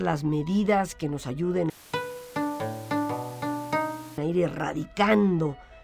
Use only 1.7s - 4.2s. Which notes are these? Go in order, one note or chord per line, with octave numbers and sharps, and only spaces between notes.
B4
D4
A2
D4
B2
D4
D#4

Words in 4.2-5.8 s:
a ir erradicando